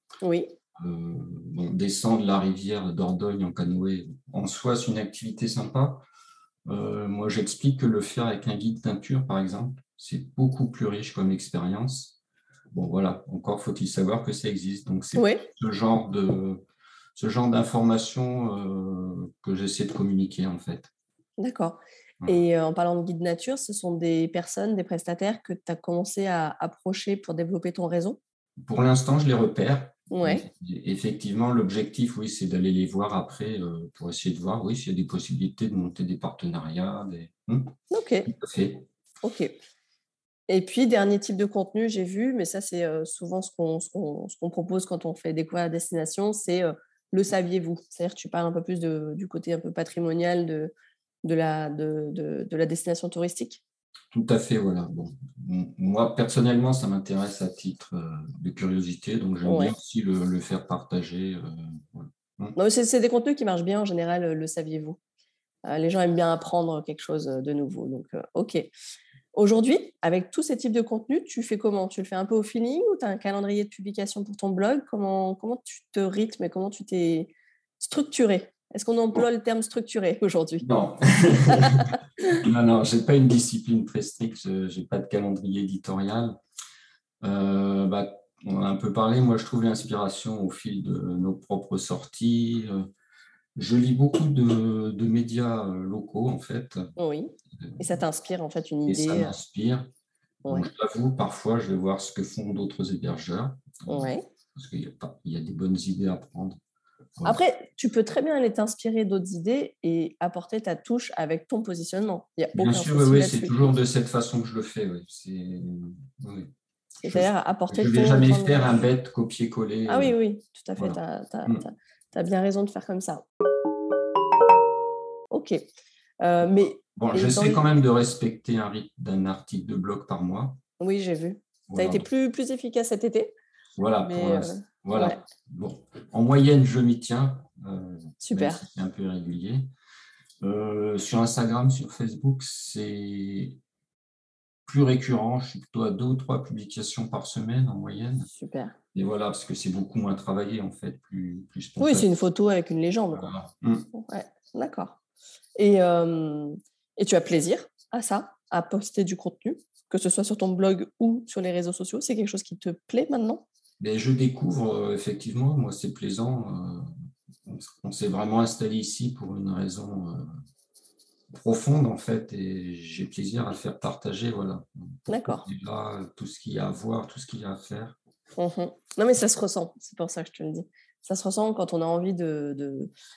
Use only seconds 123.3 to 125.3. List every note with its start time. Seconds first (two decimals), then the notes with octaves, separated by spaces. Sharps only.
123.41 G#4 C#5
123.65 D#4
123.90 G#4 C#5
124.15 G4 B5
124.32 A#5
124.41 A#4 C#5
124.49 A#5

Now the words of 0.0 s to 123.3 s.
Oui. Euh, descendre la rivière d'Ordogne en canoë, en soi, c'est une activité sympa. moi, j'explique que le faire avec un guide teinture, par exemple, c'est beaucoup plus riche comme expérience. Bon, voilà, encore faut-il savoir que ça existe. Donc, c'est ce genre de, ce genre d'informations euh, que j'essaie de communiquer en fait. D'accord. Et euh, en parlant de guide nature, ce sont des personnes, des prestataires que tu as commencé à approcher pour développer ton réseau? Pour l'instant, je les repère. Ouais. Effectivement, l'objectif, oui, c'est d'aller les voir après euh, pour essayer de voir, oui, s'il y a des possibilités de monter des partenariats. Des... Hmm. ok. Ok. Et puis, dernier type de contenu, j'ai vu, mais ça, c'est souvent ce qu'on propose quand on fait découvrir la destination, c'est le saviez-vous? C'est-à-dire tu parles un peu plus du côté un peu patrimonial de, de, la, de, de, la destination touristique? Tout à fait, voilà. Bon, moi, personnellement, ça m'intéresse à titre de curiosité, donc j'aime bien aussi le, faire partager. Euh, hum. c'est des contenus qui marchent bien en général, le saviez-vous? Euh, Les gens aiment bien apprendre quelque chose de nouveau. Donc, OK. Aujourd'hui, avec tous ces types de contenus, tu fais comment? Tu le fais un peu au feeling ou tu as un calendrier de publication pour ton blog? Comment, comment tu te rythmes et comment tu t'es structuré? Est-ce qu'on emploie le terme structuré aujourd'hui? Non. non, non, je n'ai pas une discipline très stricte, je n'ai pas de calendrier éditorial. Euh, bah, on a un peu parlé, moi je trouve l'inspiration au fil de nos propres sorties. Euh, je lis beaucoup de, médias euh, locaux, en fait. Oui. Et ça t'inspire, en fait, une idée. Et ça euh, m'inspire. Je t'avoue, parfois, je vais voir ce que font d'autres hébergeurs. Oui. Parce qu'il y, a des bonnes idées à prendre. Après, tu peux très bien aller t'inspirer d'autres idées et apporter ta touche avec ton positionnement. Il y a bien sûr, oui, c'est toujours de cette façon que je le fais. Oui. C'est-à-dire apporter Je ne vais jamais faire un bête copier-coller. Ah oui, oui, tout à fait. Mm tu as bien raison de faire comme ça.